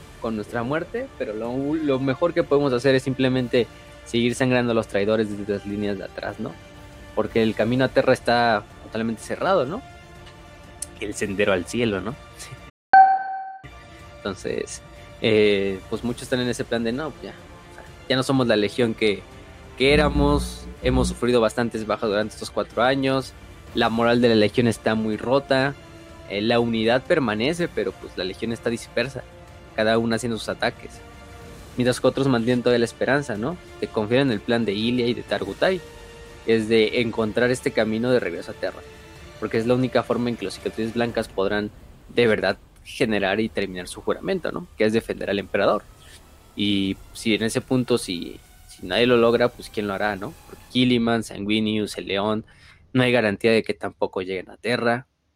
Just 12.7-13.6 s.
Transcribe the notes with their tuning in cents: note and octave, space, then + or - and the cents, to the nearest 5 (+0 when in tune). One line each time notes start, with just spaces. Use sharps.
G5 -35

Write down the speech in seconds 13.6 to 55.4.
Entonces, eh, pues muchos están en ese plan de no, ya, ya no somos la legión que, que éramos, hemos sufrido bastantes bajas durante estos cuatro años, la moral de la legión está muy rota, eh, la unidad permanece, pero pues la legión está dispersa, cada una haciendo sus ataques. Mientras que otros mantienen toda la esperanza, ¿no? De confiar en el plan de Ilia y de Targutai. Es de encontrar este camino de regreso a Terra. Porque es la única forma en que los cicatrices blancas podrán de verdad generar y terminar su juramento, ¿no? Que es defender al emperador. Y si en ese punto, si, nadie lo logra, pues quién lo hará, ¿no? Porque Killiman, Sanguinius, el León, no hay garantía de que tampoco lleguen a Terra.